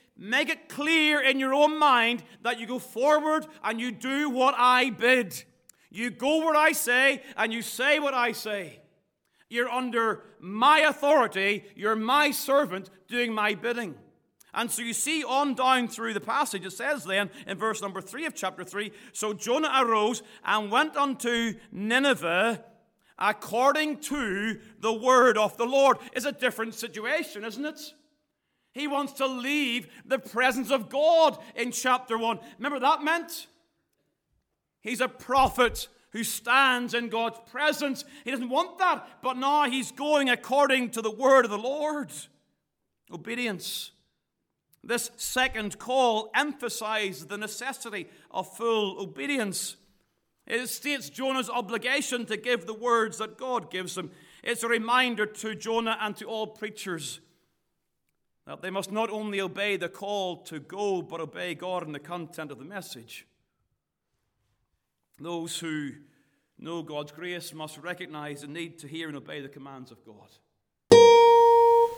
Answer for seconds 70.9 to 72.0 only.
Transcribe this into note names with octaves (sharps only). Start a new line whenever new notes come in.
A#4